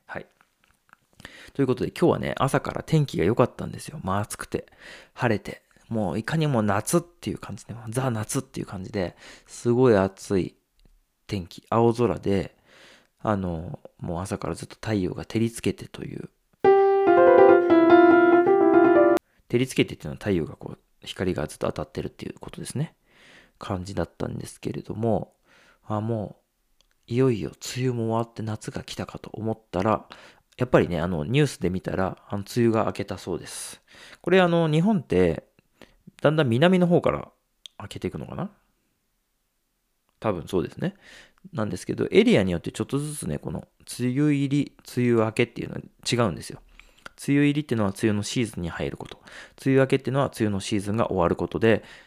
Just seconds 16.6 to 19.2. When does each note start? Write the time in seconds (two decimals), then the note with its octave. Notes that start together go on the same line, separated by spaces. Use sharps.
16.64 G4
17.07 F4
17.17 C5
17.27 B4
17.38 G4
17.49 F4
17.70 E4
17.90 F4
18.11 F4
18.32 F4
18.46 G4
18.61 E4
18.74 F4
18.84 F4
18.95 D5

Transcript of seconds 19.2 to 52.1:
照りつけてっていうのは太陽がこう、光がずっと当たってるっていうことですね。感じだったんですけれども、あ、もう、いよいよ梅雨も終わって夏が来たかと思ったら、やっぱりね、あの、ニュースで見たら、あの、梅雨が明けたそうです。これあの、日本って、だんだん南の方から明けていくのかな？多分そうですね。なんですけど、エリアによってちょっとずつね、この梅雨入り、梅雨明けっていうのは違うんですよ。梅雨入りっていうのは梅雨のシーズンに入ること。梅雨明けっていうのは梅雨のシーズンが終わることで、